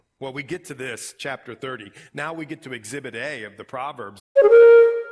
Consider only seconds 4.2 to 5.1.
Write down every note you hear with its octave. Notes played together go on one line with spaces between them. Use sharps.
C#5
G#4
A#4